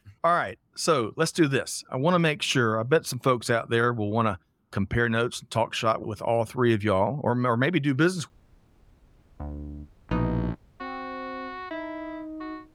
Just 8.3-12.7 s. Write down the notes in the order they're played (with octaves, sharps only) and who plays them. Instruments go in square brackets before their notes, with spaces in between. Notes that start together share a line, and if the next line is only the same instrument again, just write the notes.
[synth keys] D2
[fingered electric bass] A#1 [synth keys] B2 E3 D#4
[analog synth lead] C4 [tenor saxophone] F#4
[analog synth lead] D#4 [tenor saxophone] E4
[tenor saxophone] F#4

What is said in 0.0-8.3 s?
All right. So let's do this. I want to make sure, I bet some folks out there will want to compare notes and talk shop with all three of y'all, or, or maybe do business